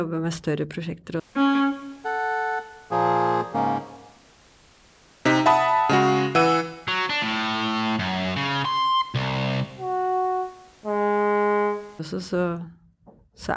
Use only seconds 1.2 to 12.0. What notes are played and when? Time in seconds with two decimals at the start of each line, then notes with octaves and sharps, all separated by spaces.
1.36 C#4
2.05 A4 F#5
2.91 A#2 F3 A#3 G#4
3.54 G#2 C#3 A#3
5.25 C3 D#4 B6
5.46 E5 F#5 A5 B5 D#6
5.89 C#3 G#3 F#4
6.35 E3 F#5 E6 D#7
6.88 F#3
7.10 D4
7.22 A2
7.99 F#2
8.36 C#3
8.65 C6
9.15 C2
9.79 F#4
10.86 G#3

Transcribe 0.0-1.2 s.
jobber med større prosjekter